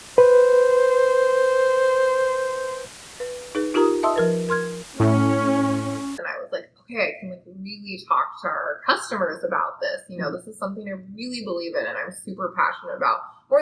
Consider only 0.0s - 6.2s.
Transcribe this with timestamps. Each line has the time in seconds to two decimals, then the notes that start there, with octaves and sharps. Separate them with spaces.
0.18 B4 C5
3.20 B4
3.55 D#4 G#4 B4
3.74 D#4 F4 G4 A#4 A#5 D#6
4.03 D#5 E5 A5 C6 D#6 E6
4.16 F3 A#4 B4
4.49 A#4 C6 F6 G#6
5.00 A2 C#4